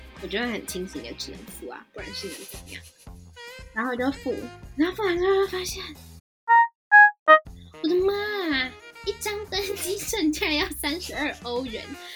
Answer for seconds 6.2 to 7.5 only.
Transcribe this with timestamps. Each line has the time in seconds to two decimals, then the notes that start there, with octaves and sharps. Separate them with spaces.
6.49 A#5
6.92 G#5
7.28 D#5